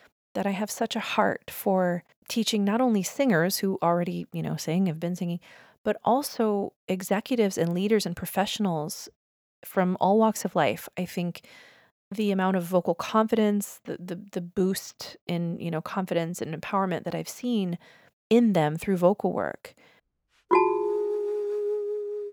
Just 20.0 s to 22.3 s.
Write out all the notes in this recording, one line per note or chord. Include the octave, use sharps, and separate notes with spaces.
F4 F#4 G#4 A5